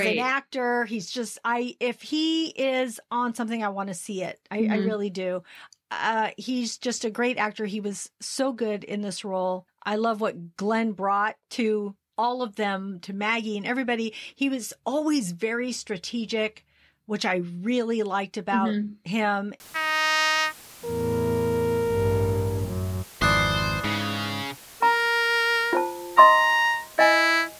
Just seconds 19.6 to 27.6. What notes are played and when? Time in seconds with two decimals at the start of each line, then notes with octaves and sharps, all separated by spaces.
19.76 D#4
20.85 E2 A2 A#4
21.89 A1 G2
22.67 F#2
23.22 G#1 F2 E3 D4 C5 D#6 F#6 C7
23.84 G#2 C#3
24.82 A#4 A#5
25.73 F4 C5 A5
26.17 D#5 A#5 C6 D#6
26.99 E4 D#5 G#5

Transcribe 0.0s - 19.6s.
As an actor, he's just, I, if he is on something, I want to see it. I, mm-hmm. I really do. Uh, he's just a great actor. He was so good in this role. I love what Glenn brought to all of them, to Maggie and everybody. He was always very strategic, which I really liked about mm-hmm. him.